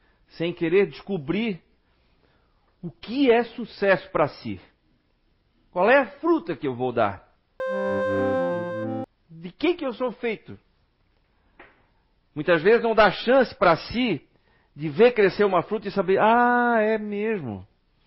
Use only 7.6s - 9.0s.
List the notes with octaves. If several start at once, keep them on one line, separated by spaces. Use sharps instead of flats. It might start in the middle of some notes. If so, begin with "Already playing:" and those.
Already playing: C5
G3
G2
G2
C4
F3
A2
A2
C4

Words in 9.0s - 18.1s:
De que que eu sou feito? Muitas vezes não dá chance para si de ver crescer uma fruta e saber, ah, é mesmo.